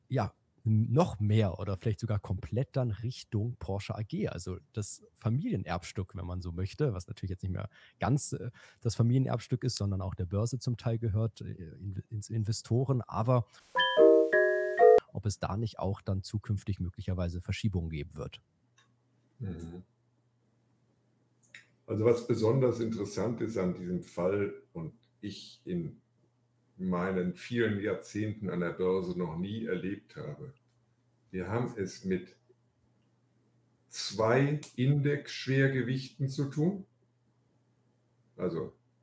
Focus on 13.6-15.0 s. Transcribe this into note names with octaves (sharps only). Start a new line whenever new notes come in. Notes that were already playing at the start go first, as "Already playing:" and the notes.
C5 B5 G#6 A6 G7
E4 G4 A#4 D#5
F#4 G#4 D#5 G#6 A#6
A4 B4 F5 A#6